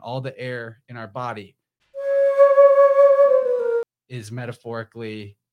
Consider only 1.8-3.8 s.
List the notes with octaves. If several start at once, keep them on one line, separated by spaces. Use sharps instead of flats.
C#5
C5
B4
A#4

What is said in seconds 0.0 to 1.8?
all the air in our body